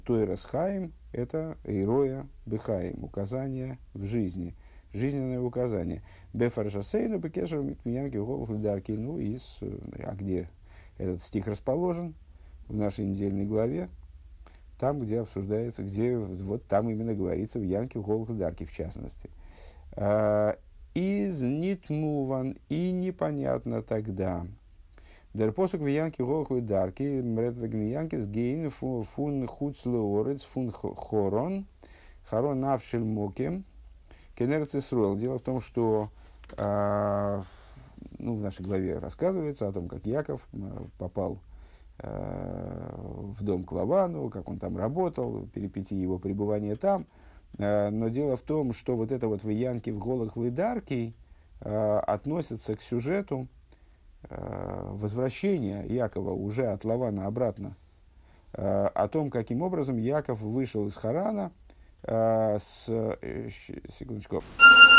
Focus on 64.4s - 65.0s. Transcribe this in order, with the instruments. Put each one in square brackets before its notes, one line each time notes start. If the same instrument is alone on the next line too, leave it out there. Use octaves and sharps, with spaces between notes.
[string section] F6